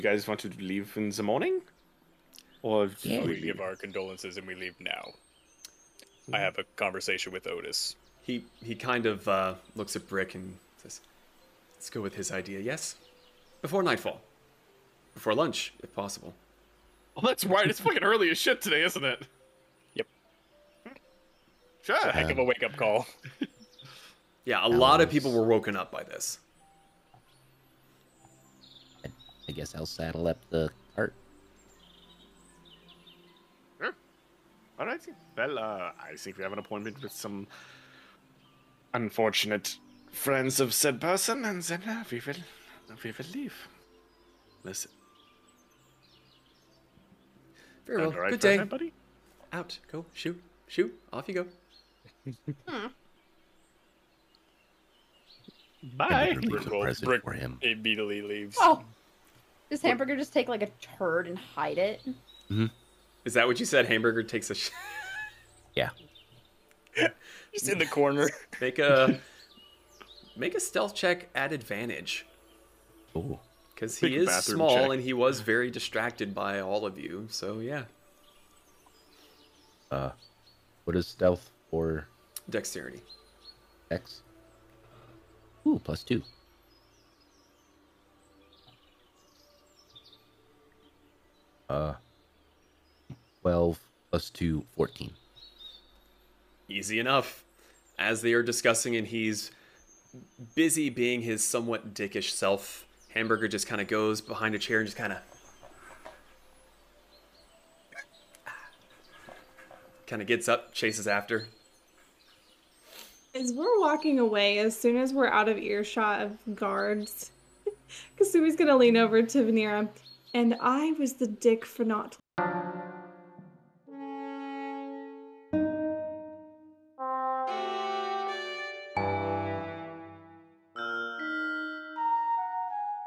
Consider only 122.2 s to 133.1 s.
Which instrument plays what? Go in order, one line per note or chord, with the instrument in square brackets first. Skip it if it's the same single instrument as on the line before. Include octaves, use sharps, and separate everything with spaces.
[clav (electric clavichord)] F3 F#3 D4
[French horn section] C#4 A4
[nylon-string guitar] D#4
[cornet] C4
[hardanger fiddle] A3 F#4 [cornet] G4
[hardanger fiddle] D5
[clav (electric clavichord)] G2 [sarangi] E3 [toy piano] G#5
[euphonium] A#2 [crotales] E6 F6 G6
[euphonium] D#4 [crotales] B6
[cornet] A#5
F#5
G#5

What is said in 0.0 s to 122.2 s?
guys want to leave in the morning, or Yeah. we give our condolences and we leave now. I have a conversation with Otis. He he kind of uh, looks at Brick and says, "Let's go with his idea. Yes, before nightfall, before lunch, if possible." Oh, that's right. It's fucking early as shit today, isn't it? Yep. Sure. A heck of a wake up call. Yeah, a lot of people were woken up by this. I guess I'll saddle up the cart. All right. Well, uh, I think we have an appointment with some unfortunate friends of said person, and then uh, we will we will leave. Listen. Very well. All right Good day. everybody? Out. Go. Shoot. Shoot. Off you go. Bye. Hamburger leaves Brick, will- present Brick for him. immediately leaves. Oh. Does Hamburger just take like a turd and hide it? Is that what you said? Hamburger takes a. Sh- Yeah. He's in the corner. make a make a stealth check at advantage Oh, because he Make is small check. and he was very distracted by all of you. So yeah, Uh, what is stealth or dexterity. X? ooh, plus two. Uh, 12 plus 2, 14. Easy enough. As they are discussing and he's busy being his somewhat dickish self, Hamburger just kind of goes behind a chair and just kind of. Kind of gets up, chases after. As we're walking away, as soon as we're out of earshot of guards, Kasumi's gonna lean over to Venera, and I was the dick for not